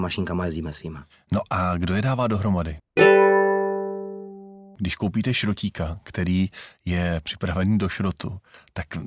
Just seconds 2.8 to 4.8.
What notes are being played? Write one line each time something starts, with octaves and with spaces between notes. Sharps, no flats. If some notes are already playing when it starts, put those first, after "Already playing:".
G3 A4 B4